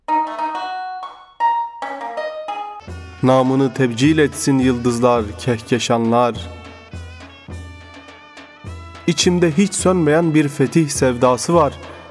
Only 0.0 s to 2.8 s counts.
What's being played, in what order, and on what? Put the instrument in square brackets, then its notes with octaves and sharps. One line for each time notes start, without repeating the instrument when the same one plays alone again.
[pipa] D#4
A3
D#4
F#4
C#6
A#5
C#4
A#3
D#5
G#4